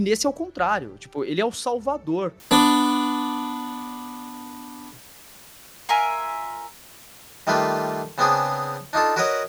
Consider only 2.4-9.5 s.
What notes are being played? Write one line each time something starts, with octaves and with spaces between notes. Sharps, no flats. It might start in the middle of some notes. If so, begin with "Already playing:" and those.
B3 D4
F4 A#4 E5 G#5
D#3 G3 A3 A#3 F4 B4
C#3 B3 C4 D4 G#4
D4 D#4 F4 A4
F#4 A#4 B4 C#5 D#5 F#5